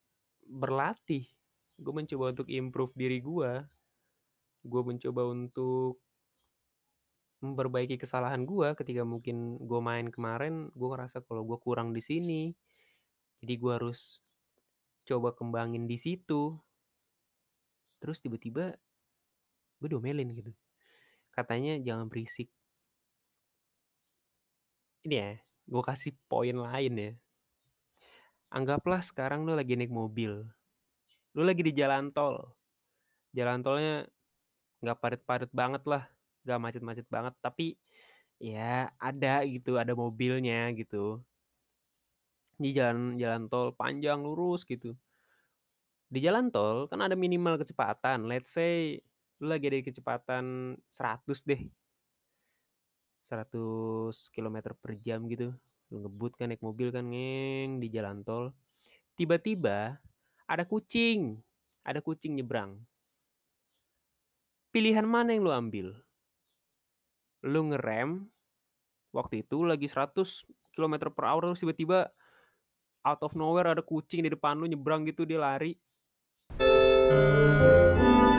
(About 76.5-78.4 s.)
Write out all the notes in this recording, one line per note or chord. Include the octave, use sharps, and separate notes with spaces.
C3 A4
D3 G#3
F2 C4
A1 G2 B3 A5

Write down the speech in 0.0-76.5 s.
berlatih. Gue mencoba untuk improve diri gue gue mencoba untuk memperbaiki kesalahan gue ketika mungkin gue main kemarin gue ngerasa kalau gue kurang di sini. Jadi gue harus coba kembangin di situ. Terus tiba-tiba gue domelin gitu. Katanya jangan berisik. Ini ya gue kasih poin lain ya. Anggaplah sekarang lu lagi naik mobil. Lu lagi di jalan tol. Jalan tolnya nggak padat-padat banget lah gak macet-macet banget tapi ya ada gitu ada mobilnya gitu. Di jalan jalan tol panjang lurus gitu. Di jalan tol kan ada minimal kecepatan let's say lu lagi ada kecepatan 100 deh. 100 km per jam gitu. Lu ngebut kan naik mobil kan ngeng di jalan tol. Tiba-tiba ada kucing ada kucing nyebrang. Pilihan mana yang lu ambil lu ngerem waktu itu lagi 100 km per hour terus tiba-tiba out of nowhere ada kucing di depan lu nyebrang gitu dia lari.